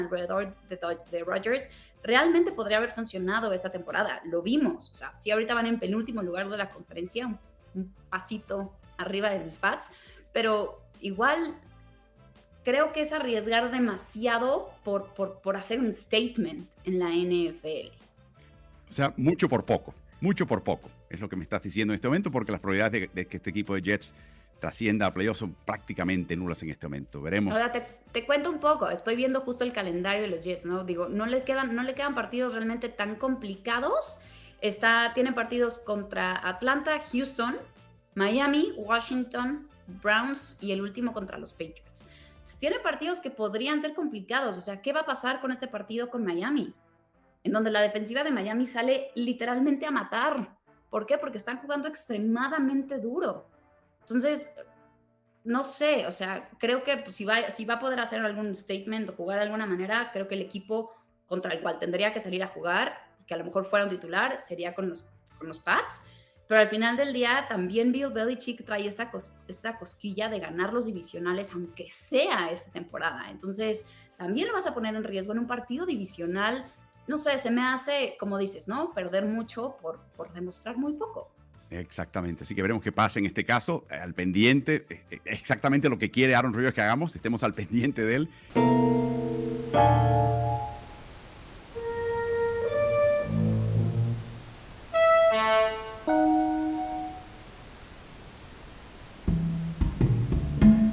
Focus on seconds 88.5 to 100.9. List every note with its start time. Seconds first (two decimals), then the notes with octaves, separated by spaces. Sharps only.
88.56 C3 A#3 B3 E4 A4
89.74 D#2 A#2 D3 A3 D5 F5 G#5
91.75 A#4
92.65 D5
93.25 A1
93.80 A#2
94.93 E5
95.31 A3
96.07 D#4 F#5
99.28 E3
99.81 D#4
100.01 A#2
100.32 D2
100.61 A3